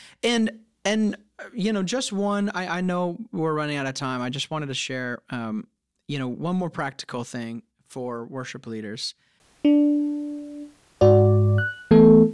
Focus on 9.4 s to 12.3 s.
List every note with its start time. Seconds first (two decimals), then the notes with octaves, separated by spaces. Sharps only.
9.65 D4
11.01 G#2 F#4 D5
11.58 F#6
11.91 E3 A3 B3 E4 A4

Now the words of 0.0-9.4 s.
and and uh, you know, just one. I, I know we're running out of time. I just wanted to share, um, you know, one more practical thing for worship leaders.